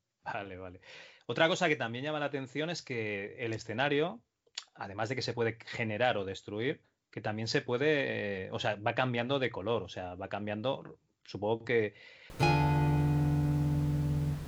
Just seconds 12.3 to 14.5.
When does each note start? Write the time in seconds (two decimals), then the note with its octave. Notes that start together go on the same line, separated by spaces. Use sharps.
12.40 E2 D3 D4 F4 G#5